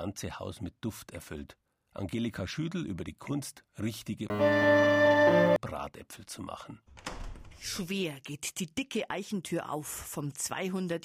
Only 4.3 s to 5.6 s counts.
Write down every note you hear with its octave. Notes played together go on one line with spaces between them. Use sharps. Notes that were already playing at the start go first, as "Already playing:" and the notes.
Already playing: G#2
D4 D5
D4
D4
D4
F3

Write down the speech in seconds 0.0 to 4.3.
ganze Haus mit Duft erfüllt. Angelika Schüdel über die Kunst, richtige